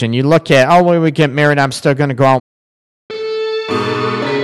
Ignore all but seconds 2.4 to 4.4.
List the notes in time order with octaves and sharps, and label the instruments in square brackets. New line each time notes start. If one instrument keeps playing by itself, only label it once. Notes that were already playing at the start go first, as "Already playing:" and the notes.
[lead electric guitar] A4
[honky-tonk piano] G#2 B2
[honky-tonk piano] C#3 B6 [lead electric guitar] D5 A#5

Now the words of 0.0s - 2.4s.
And you look at, oh, when we get married, I'm still going to go out